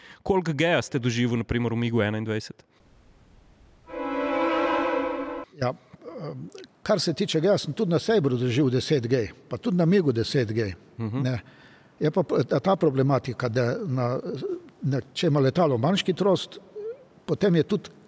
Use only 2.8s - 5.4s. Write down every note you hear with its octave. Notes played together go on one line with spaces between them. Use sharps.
C#4 D4 E4 B4 C5